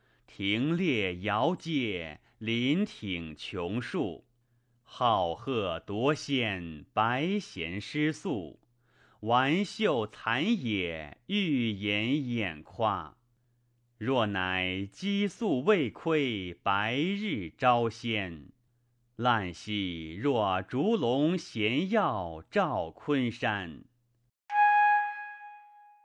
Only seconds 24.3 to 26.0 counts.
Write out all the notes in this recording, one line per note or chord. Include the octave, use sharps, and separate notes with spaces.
G#5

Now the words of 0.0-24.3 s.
庭列遥阶，林挺琼树，浩赫夺先，白弦失素，玩秀残野，玉颜掩夸。若乃积粟未亏，白日朝仙，烂兮若烛龙衔耀，照昆山。